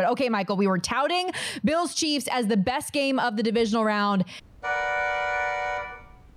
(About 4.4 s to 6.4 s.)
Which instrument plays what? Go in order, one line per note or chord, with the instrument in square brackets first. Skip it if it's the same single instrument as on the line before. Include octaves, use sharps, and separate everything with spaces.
[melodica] A#4 B4 D5 F#5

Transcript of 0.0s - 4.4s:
But okay, Michael, we were touting Bills Chiefs as the best game of the divisional round,